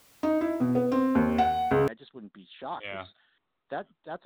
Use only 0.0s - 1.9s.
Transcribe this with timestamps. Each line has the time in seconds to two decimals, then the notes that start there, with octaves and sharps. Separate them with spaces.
0.23 D#4
0.41 E4
0.60 B2
0.75 B3
0.92 C4
1.15 D#2
1.38 F#5
1.71 C#2